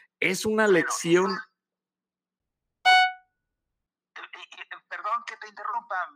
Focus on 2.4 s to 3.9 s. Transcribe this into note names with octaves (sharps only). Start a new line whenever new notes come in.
F#5